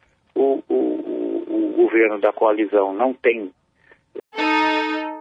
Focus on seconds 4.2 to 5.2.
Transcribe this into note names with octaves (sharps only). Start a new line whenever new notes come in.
D#4 A4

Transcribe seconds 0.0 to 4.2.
o, o, o, governo da coalizão não tem uh,